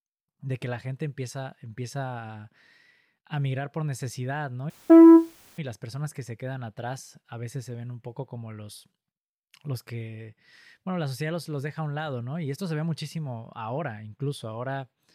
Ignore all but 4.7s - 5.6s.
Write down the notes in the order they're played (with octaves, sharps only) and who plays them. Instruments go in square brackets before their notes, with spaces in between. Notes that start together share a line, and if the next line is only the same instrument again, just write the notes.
[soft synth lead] E4